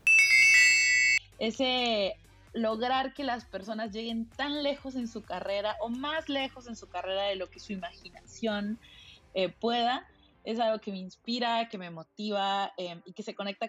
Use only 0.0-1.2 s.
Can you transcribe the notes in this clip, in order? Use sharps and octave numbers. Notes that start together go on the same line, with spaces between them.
E7
C#7
C7
F7
B6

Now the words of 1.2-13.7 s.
Ese lograr que las personas lleguen tan lejos en su carrera o más lejos en su carrera de lo que su imaginación eh, pueda, es algo que me inspira, que me motiva em, y que se conecta